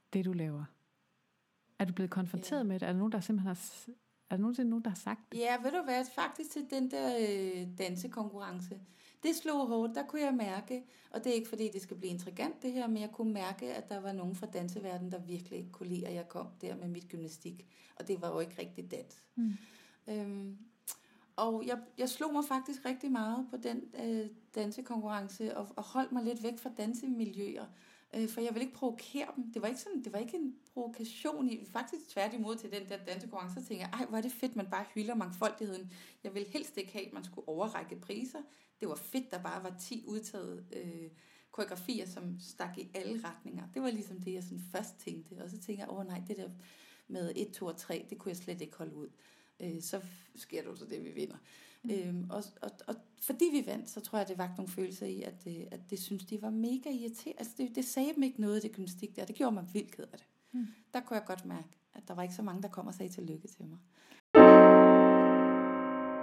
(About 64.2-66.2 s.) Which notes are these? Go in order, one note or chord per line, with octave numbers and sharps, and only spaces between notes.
F#3 C4 D#4 A4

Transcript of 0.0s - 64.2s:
det, du laver. Er du blevet konfronteret ja. med det? Er der nogen, der simpelthen har, er der nogensinde nogen, der har sagt det? Ja, ved du hvad, faktisk til den der øh, dansekonkurrence, det slog hårdt, der kunne jeg mærke, og det er ikke fordi, det skal blive intrigant det her, men jeg kunne mærke, at der var nogen fra danseverdenen, der virkelig ikke kunne lide, at jeg kom der med mit gymnastik. Og det var jo ikke rigtig dans. Mm. Øhm, og jeg, jeg slog mig faktisk rigtig meget på den øh, dansekonkurrence, og, og holdt mig lidt væk fra dansemiljøer. Øh, for jeg ville ikke provokere dem. Det var ikke, sådan, det var ikke en provokation. I, faktisk tværtimod til den der dansekonkurrence, så tænkte jeg, ej, hvor er det fedt, man bare hylder mangfoldigheden. Jeg ville helst ikke have, at man skulle overrække priser. Det var fedt, der bare var 10 udtaget øh, koreografier, som stak i alle retninger. Det var ligesom det, jeg sådan først tænkte. Og så tænkte jeg, åh nej, det der med 1, 2 og 3, det kunne jeg slet ikke holde ud øh, så sker det så det, vi vinder. Mm. Øhm, og, og, og fordi vi vandt, så tror jeg, det var nogle følelser i, at, det, at det synes de var mega irriterende. Altså det, det sagde dem ikke noget, det gymnastik der. Det gjorde mig vildt ked af det. Mm. Der kunne jeg godt mærke, at der var ikke så mange, der kom og sagde tillykke til mig.